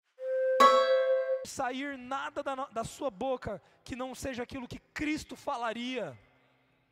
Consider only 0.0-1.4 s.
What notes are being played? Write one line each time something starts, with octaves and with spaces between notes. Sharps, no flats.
C5
C#5 E5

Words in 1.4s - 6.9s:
sair nada da, da sua boca que não seja aquilo que Cristo falaria.